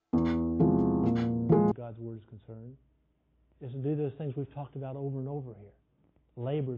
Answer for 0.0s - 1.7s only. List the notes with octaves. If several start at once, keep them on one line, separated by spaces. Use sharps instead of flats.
E2
C3 F3 G#3
A#2
F3 G#3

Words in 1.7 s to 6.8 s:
God's Word is concerned, is to do those things we've talked about over and over here. Labor